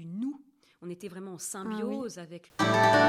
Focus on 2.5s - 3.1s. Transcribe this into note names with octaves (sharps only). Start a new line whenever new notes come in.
A2 G3 E4 G4
A4
G4
D4 F#4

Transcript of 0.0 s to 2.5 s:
nous. On était vraiment en symbiose avec